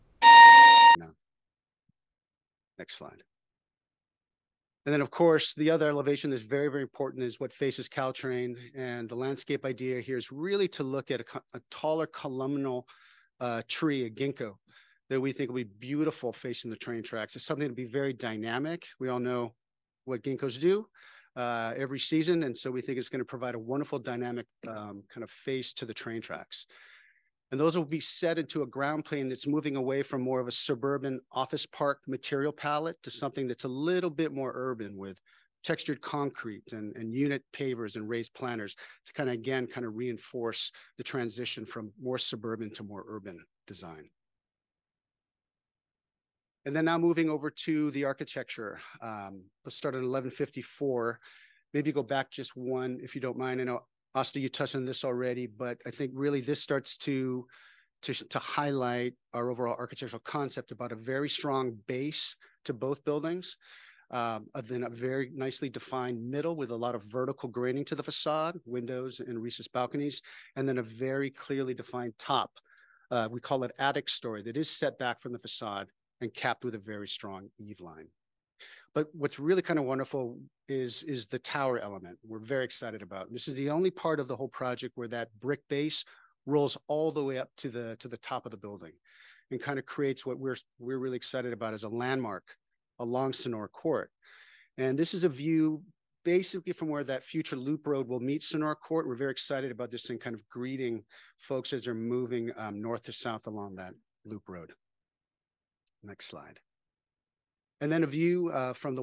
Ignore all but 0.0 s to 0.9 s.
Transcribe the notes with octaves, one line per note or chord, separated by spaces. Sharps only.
A#5